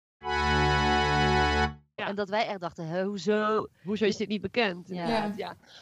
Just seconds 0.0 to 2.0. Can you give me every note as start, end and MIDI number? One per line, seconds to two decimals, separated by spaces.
0.23 1.64 38
0.23 1.64 66
0.23 1.64 69
0.23 1.64 78
0.23 1.64 80
0.23 1.64 83